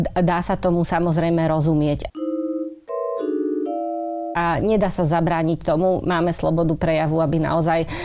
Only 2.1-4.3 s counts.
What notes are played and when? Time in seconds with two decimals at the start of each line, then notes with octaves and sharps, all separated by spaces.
2.15 D#4 E4 C5
2.88 A#4 B4 C#5 E5 C6
3.17 D4 D#4 F#4 G#4 A4
3.66 E4 D5 F5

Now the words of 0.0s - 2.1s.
dá sa tomu samozrejme rozumieť.